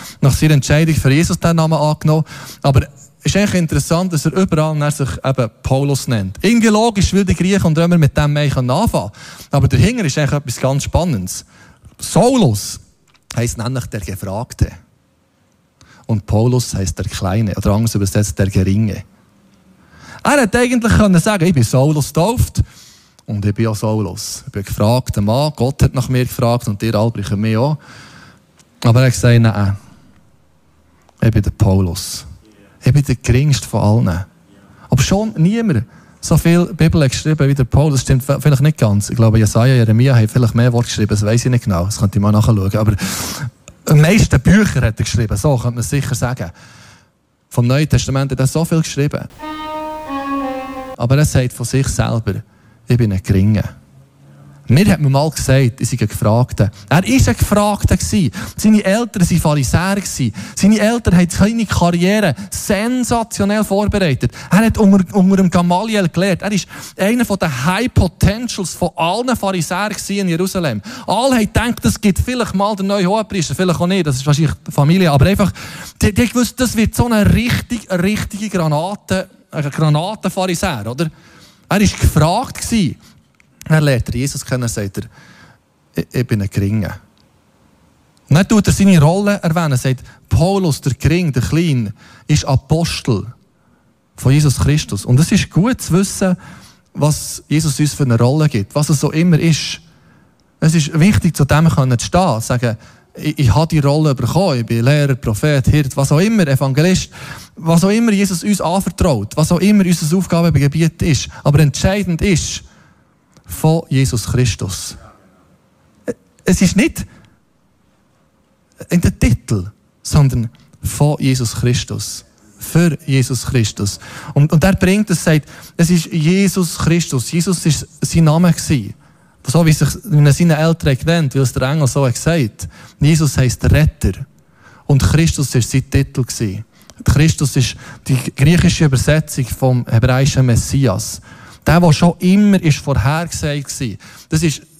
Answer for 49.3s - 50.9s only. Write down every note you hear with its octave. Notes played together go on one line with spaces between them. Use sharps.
D#4
C#4
C4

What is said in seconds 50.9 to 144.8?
Aber er sagt von sich selber, ich bin ein Geringer. Mir hat man mal gesagt, ich sei ein Gefragter. Er war ein Gefragter. Seine Eltern waren Pharisäer. Seine Eltern haben seine Karriere sensationell vorbereitet. Er hat unter, unter dem Gamaliel gelernt. Er ist einer der High Potentials von allen Pharisäern in Jerusalem. Alle haben gedacht, es gibt vielleicht mal den neuen Hohepriester, vielleicht auch nicht, das ist wahrscheinlich Familie, aber einfach, die, die gewusst, das wird so eine richtig, richtige Granate, ein Granatenpharisäer, oder? Er war gefragt er lernt Jesus kennen, sagt er, ich, bin ein Geringer. Und dann tut er seine Rolle erwähnen. Er sagt, Paulus, der Gering, der Klein, ist Apostel von Jesus Christus. Und es ist gut zu wissen, was Jesus uns für eine Rolle gibt, was es so immer ist. Es ist wichtig, zu dem zu stehen, zu sagen, ich, ich habe die Rolle bekommen, ich bin Lehrer, Prophet, Hirt, was auch immer, Evangelist, was auch immer Jesus uns anvertraut, was auch immer unser Aufgabengebiet ist. Aber entscheidend ist, von Jesus Christus. Es ist nicht in den Titel, sondern von Jesus Christus. Für Jesus Christus. Und, und er bringt es, sagt, es ist Jesus Christus. Jesus ist sein Name gewesen. So wie sich seine Eltern genannt, weil es der Engel so gesagt Jesus heißt Retter. Und Christus ist sein Titel gewesen. Christus ist die griechische Übersetzung vom hebräischen Messias. Der, der schon immer ist vorhergesagt war. Das ist